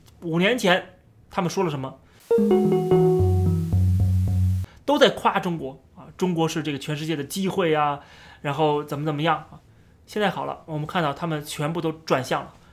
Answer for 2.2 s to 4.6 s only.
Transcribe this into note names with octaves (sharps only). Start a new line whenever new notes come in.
A#4
G#3
F#4
E3
F#4
E3 F#4
F#2
E3
F#2
F#2
F#2